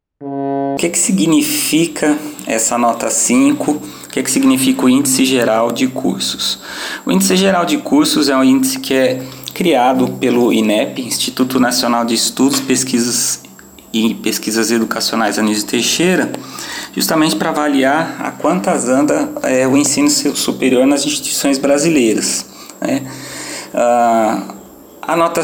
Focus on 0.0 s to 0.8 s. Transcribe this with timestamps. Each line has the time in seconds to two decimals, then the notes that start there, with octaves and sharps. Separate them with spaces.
0.22 C#3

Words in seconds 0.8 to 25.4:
que, é que significa essa nota 5? O que, é que significa o índice geral de cursos? O índice geral de cursos é um índice que é criado pelo INEP, Instituto Nacional de Estudos, Pesquisas e Pesquisas Educacionais Anísio Teixeira, justamente para avaliar a quantas anda é, o ensino superior nas instituições brasileiras. Né? Ah, a nota